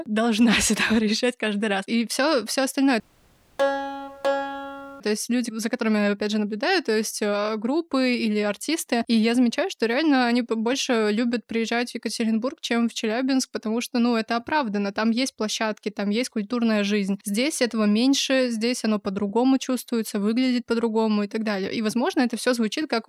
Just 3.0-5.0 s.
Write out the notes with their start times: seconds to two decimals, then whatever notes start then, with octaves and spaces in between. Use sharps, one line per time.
3.59 C#4
4.25 C#4